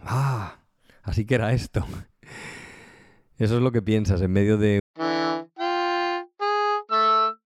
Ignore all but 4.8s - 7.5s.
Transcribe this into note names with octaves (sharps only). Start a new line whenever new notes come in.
D3 E3
F4 G5
G#4
A3 E6